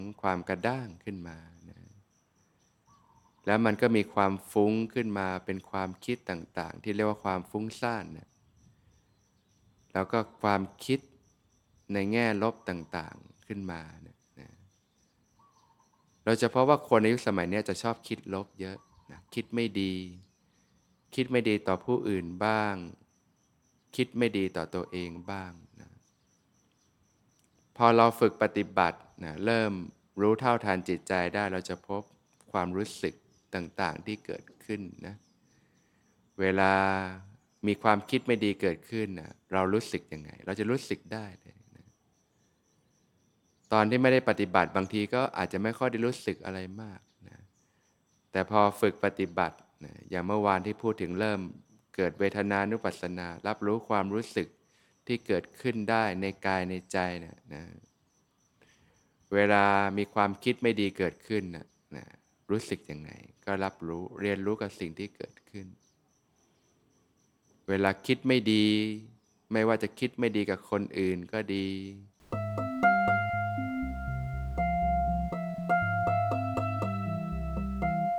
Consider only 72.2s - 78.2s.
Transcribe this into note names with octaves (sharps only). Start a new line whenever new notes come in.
G#2 E5
C4 E5
G3 F5
G#2 F5
G#2
C4
C2
C3
C2
F3 F5
C2
F3
F3 E5
F3
F5
G#2
G#2 E5
C4 E5
G#2 E5
G3 E5
E3
C2
G3 E5
E3 F5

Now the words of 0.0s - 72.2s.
ความกระด้างขึ้นมานะแล้วมันก็มีความฟุ้งขึ้นมาเป็นความคิดต่างๆ ที่เรียกว่าความฟุ้งซ่านนะแล้วก็ความคิดในแง่ลบต่างๆขึ้นมาเราจะเพราะว่าคนในยุคสมัยนี้จะชอบคิดลบเยอะนะคิดไม่ดีคิดไม่ดีต่อผู้อื่นบ้างคิดไม่ดีต่อตัวเองบ้างนะพอเราฝึกปฏิบัตินะเริ่มรู้เท่าทันจิตใจได้เราจะพบความรู้สึกต่างๆที่เกิดขึ้นนะเวลามีความคิดไม่ดีเกิดขึ้นนะเรารู้สึกยังไง เราจะรู้สึกได้เลยตอนที่ไม่ได้ปฏิบัติบางทีก็อาจจะไม่ค่อยได้รู้สึกอะไรมากนะแต่พอฝึกปฏิบัตินะอย่างเมื่อวานที่พูดถึงเริ่มเกิดเวทนานุปัสสนา รับรู้ความรู้สึกที่เกิดขึ้นได้ในกายในใจนะนะเวลามีความคิดไม่ดีเกิดขึ้นนะนะรู้สึกยังไงก็รับรู้เรียนรู้กับสิ่งที่เกิดขึ้นเวลาคิดไม่ดีไม่ว่าจะคิดไม่ดีกับคนอื่นก็ดี